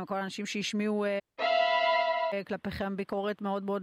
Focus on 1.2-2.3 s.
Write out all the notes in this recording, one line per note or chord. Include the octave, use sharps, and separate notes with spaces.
E5 F5 B5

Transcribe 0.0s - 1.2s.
עם כל האנשים שהשמיעו